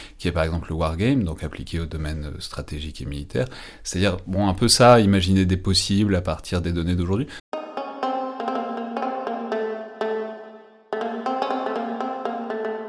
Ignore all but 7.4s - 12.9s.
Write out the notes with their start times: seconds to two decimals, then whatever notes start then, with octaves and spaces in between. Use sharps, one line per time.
7.53 D#4
7.77 C#4
8.03 C4
8.40 A#3
8.48 C4
8.55 A#3
8.77 A#3
8.97 C#4
9.02 C4
9.27 A#3
9.52 A3
10.01 A3
10.93 A3
11.01 A#3
11.26 C4
11.42 C#4
11.50 C4
11.66 A3
11.76 A#3
12.00 C4
12.25 A#3
12.50 A3
12.65 A3